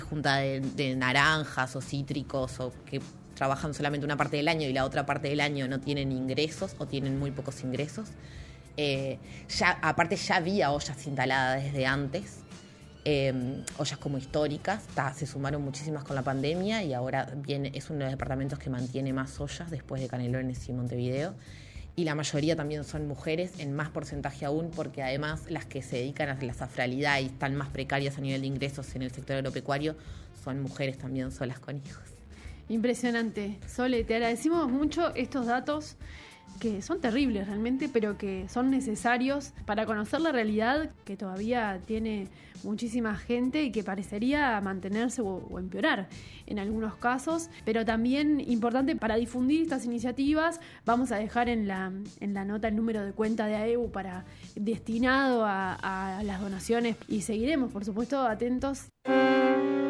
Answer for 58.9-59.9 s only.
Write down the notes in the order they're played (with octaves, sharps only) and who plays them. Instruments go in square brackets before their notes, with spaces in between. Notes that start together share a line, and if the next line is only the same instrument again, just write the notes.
[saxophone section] C3 G3 C#4 G4 [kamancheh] C4